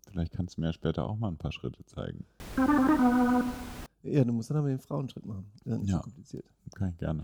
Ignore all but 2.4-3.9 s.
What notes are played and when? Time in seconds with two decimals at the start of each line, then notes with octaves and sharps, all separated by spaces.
2.58 C4
2.68 D4
2.78 C4
2.89 D#4
2.99 B3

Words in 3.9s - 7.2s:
Ja, du musst dann aber den Frauenschritt machen. Das ist ja. so kompliziert. Okay, gerne.